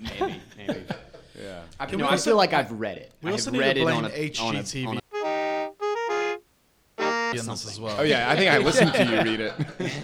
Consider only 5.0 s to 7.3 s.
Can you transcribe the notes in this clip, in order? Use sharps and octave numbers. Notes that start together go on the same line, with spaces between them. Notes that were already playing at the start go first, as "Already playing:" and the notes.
G#4
D#4 G4
G#4
A#4
F4 G#4
D#3 G3 A#3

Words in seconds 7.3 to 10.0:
in this as well. Oh yeah, I think I listened to you read it.